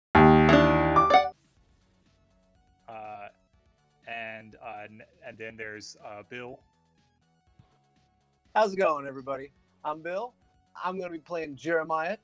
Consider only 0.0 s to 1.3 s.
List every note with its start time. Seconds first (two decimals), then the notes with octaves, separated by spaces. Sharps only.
0.15 D#2
0.49 E3 D4
0.96 D6
1.10 D5 F#5